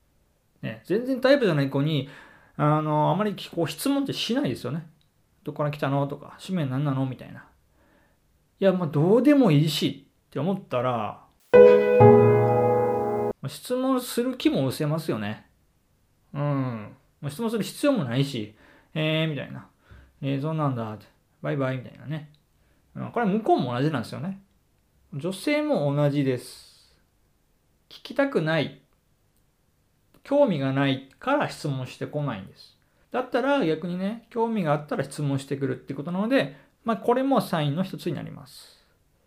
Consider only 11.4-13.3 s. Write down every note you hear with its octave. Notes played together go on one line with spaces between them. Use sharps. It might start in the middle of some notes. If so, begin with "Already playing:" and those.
G#3 B4
A#2 G#4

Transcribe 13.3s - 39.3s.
質問する気も失せますよね。うん。質問する必要もないし、えー、みたいな。えー、そうなんだ。バイバイみたいなね。これ向こうも同じなんですよね。女性も同じです。聞きたくない。興味がないから質問してこないんです。だったら逆にね、興味があったら質問してくるってことなので、まあこれもサインの一つになります。